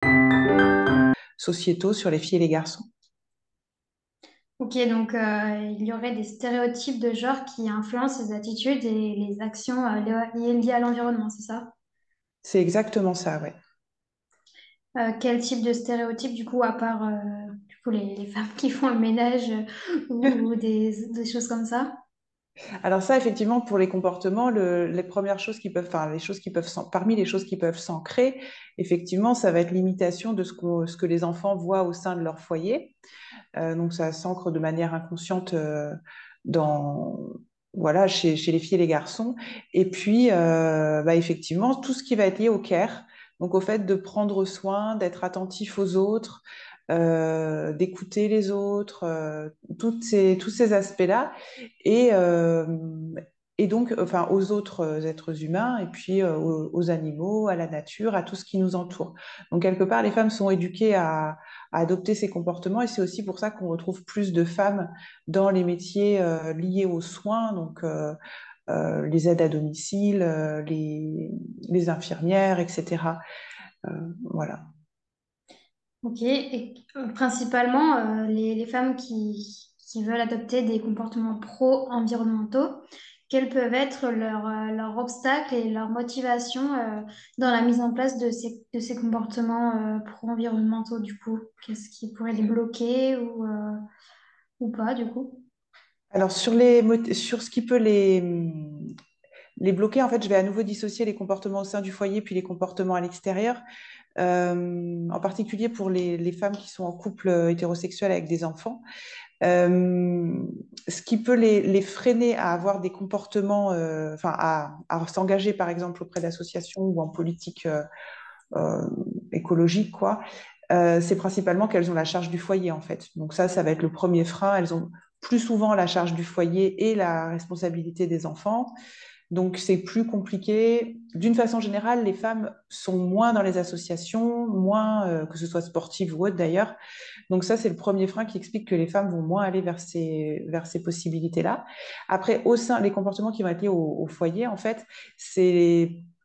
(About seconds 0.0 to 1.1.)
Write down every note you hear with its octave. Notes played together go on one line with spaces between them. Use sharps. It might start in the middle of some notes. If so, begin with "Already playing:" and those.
C3 B6
A6
G3 B3 D4
G6
C3 G6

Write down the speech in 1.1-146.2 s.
sociétaux sur les filles et les garçons. Ok, donc euh, il y aurait des stéréotypes de genre qui influencent les attitudes et les actions euh, liées à l'environnement, c'est ça? C'est exactement ça, ouais. Euh, quel type de stéréotypes, du coup, à part du coup, les, femmes qui font le ménage ou, des, des choses comme ça? Alors ça, effectivement, pour les comportements, le- les premières choses qui peuvent, enfin, les choses qui peuvent, parmi les choses qui peuvent s'ancrer, effectivement, ça va être l'imitation de ce que les enfants voient au sein de leur foyer. Euh, donc ça s'ancre de manière inconsciente euh, dans, voilà, chez, chez les filles et les garçons. Et puis, euh, bah, effectivement, tout ce qui va être lié au care, donc au fait de prendre soin, d'être attentif aux autres, euh, d'écouter les autres, euh, ces, tous ces aspects-là. Et, euh, et donc, enfin, aux autres êtres humains, et puis euh, aux, aux animaux, à la nature, à tout ce qui nous entoure. Donc, quelque part, les femmes sont éduquées à, adopter ces comportements, et c'est aussi pour ça qu'on retrouve plus de femmes dans les métiers liés aux soins, donc les aides à domicile, les, infirmières, etc. Voilà. Ok, et euh, principalement euh, les, les femmes qui, qui veulent adopter des comportements pro-environnementaux, quels peuvent être leurs euh, leurs obstacles et leurs motivations dans la mise en place de ces, de ces comportements pro-environnementaux du coup? Qu'est-ce qui pourrait les bloquer ou, ou pas du coup? Alors, sur les, sur ce qui peut les, les bloquer, en fait, je vais à nouveau dissocier les comportements au sein du foyer puis les comportements à l'extérieur. Euh, en particulier pour les, femmes qui sont en couple euh, hétérosexuel avec des enfants. Euh, ce qui peut les, freiner à avoir des comportements, enfin à, à s'engager par exemple auprès d'associations ou en politique écologique, quoi, c'est principalement qu'elles ont la charge du foyer en fait. Donc ça, ça va être le premier frein. Elles ont plus souvent la charge du foyer et la responsabilité des enfants. Donc c'est plus compliqué. D'une façon générale, les femmes sont moins dans les associations, moins euh, que ce soit sportive ou autre d'ailleurs. Donc ça, c'est le premier frein qui explique que les femmes vont moins aller vers ces, vers ces possibilités-là. Après, au sein, les comportements qui vont être liés au, au foyer, en fait, c'est